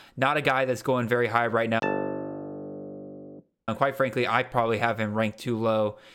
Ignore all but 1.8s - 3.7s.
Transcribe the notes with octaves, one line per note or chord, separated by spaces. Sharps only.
G1 A5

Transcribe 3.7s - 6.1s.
And quite frankly, I probably have him ranked too low